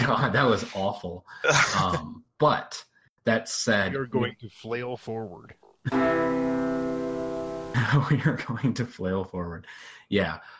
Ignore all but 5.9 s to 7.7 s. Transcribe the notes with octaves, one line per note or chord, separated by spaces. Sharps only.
C3 E3